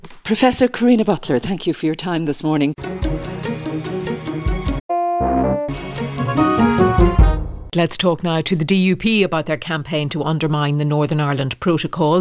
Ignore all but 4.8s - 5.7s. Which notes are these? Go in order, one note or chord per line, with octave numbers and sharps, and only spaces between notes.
F4
C2
D4